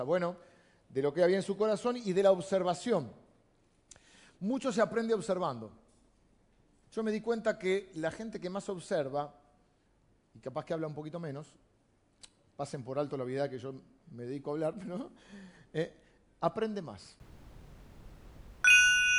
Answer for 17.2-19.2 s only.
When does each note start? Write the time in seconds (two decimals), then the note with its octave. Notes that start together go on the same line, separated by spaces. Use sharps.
18.64 F#6
18.67 D#7
18.70 F7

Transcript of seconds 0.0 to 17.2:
Bueno, de lo que había en su corazón y de la observación. Mucho se aprende observando. Yo me di cuenta que la gente que más observa, y capaz que habla un poquito menos, pasen por alto la vida que yo me dedico a hablar, pero eh, aprende más.